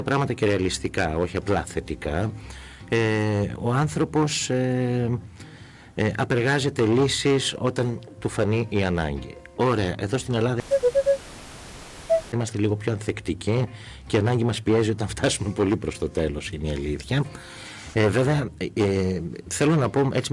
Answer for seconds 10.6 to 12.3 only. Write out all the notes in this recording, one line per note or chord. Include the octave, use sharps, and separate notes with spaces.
C#5
B4
C#5
C#5
E5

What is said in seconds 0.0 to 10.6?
πράγματα και ρεαλιστικά, όχι απλά θετικά. Ε, ο άνθρωπος ε, ε, απεργάζεται λύσεις όταν του φανεί η ανάγκη. Ωραία, εδώ στην Ελλάδα